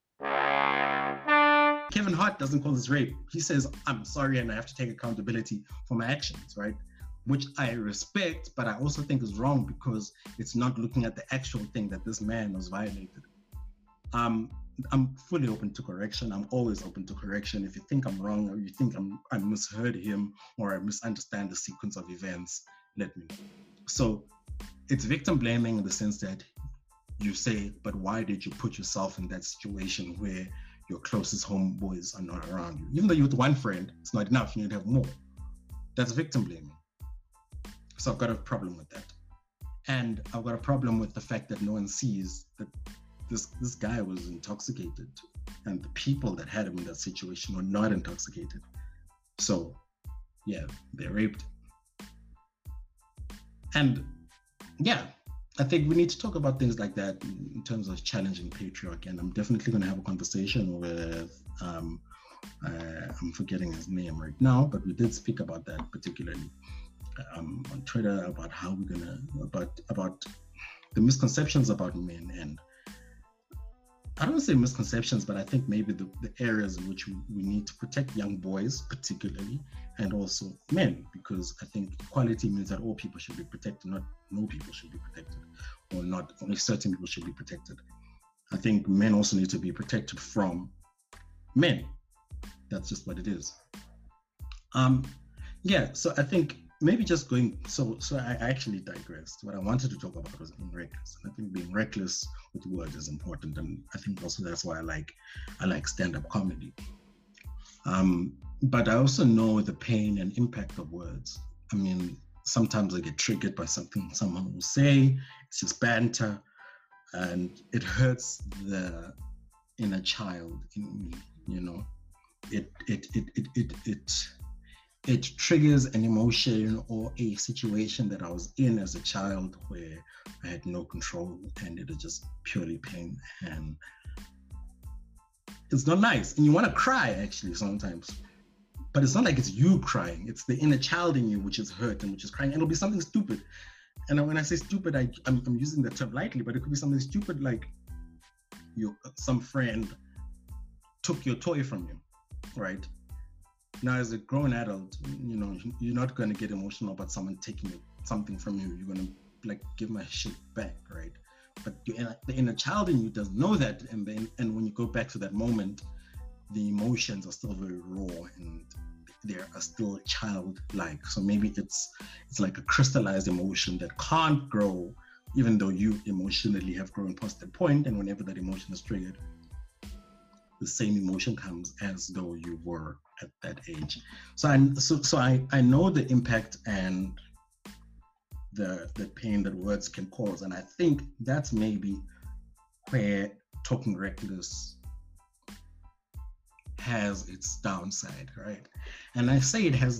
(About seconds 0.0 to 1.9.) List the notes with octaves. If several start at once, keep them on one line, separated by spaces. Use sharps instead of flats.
C#2
D4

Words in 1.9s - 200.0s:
Kevin Hart doesn't call this rape. He says, I'm sorry and I have to take accountability for my actions, right? which I respect, but I also think is wrong because it's not looking at the actual thing that this man was violated. Um, I'm fully open to correction. I'm always open to correction. If you think I'm wrong or you think I'm I misheard him or I misunderstand the sequence of events, let me know. So it's victim blaming in the sense that you say, but why did you put yourself in that situation where your closest homeboys are not around you? Even though you're with one friend, it's not enough. You need to have more. That's victim blaming. So I've got a problem with that. And I've got a problem with the fact that no one sees that this this guy was intoxicated and the people that had him in that situation were not intoxicated. So yeah, they raped. And yeah, I think we need to talk about things like that in terms of challenging patriarchy. And I'm definitely going to have a conversation with, um, uh, I'm forgetting his name right now, but we did speak about that particularly um, on Twitter about how we're gonna about about the misconceptions about men and I don't say misconceptions, but I think maybe the, the areas in which we, we need to protect young boys, particularly, and also men, because I think equality means that all people should be protected, not no people should be protected, or not only certain people should be protected. I think men also need to be protected from men. That's just what it is. Um, yeah, so I think maybe just going so so I actually digressed. What I wanted to talk about was being reckless, and I think being reckless with words is important, and I think also that's why I like I like stand-up comedy. Um, but I also know the pain and impact of words. I mean, sometimes I get triggered by something someone will say. It's just banter, and it hurts the inner child in me. You know, it it it it it. it it triggers an emotion or a situation that I was in as a child where I had no control and it was just purely pain. And it's not nice. And you want to cry actually sometimes. But it's not like it's you crying, it's the inner child in you which is hurt and which is crying. And it'll be something stupid. And when I say stupid, I, I'm, I'm using the term lightly, but it could be something stupid like your some friend took your toy from you, right? Now, as a grown adult, you know, you're not going to get emotional about someone taking something from you. You're going to like give my shit back, right? But the inner child in you doesn't know that, and then and when you go back to that moment, the emotions are still very raw and they are still childlike. So maybe it's it's like a crystallized emotion that can't grow, even though you emotionally have grown past that point. And whenever that emotion is triggered, the same emotion comes as though you were at that age. So I so so I, I know the impact and the the pain that words can cause. And I think that's maybe where talking reckless has its downside, right? And I say it has